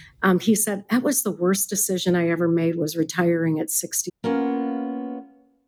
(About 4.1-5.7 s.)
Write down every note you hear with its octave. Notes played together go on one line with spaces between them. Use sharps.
A#3 B3 C#4 F4